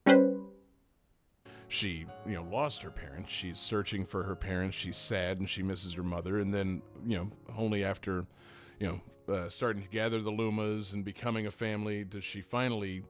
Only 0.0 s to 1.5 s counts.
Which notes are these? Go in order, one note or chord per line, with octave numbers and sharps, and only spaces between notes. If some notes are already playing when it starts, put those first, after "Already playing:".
G3 C#4 G4 B4 C5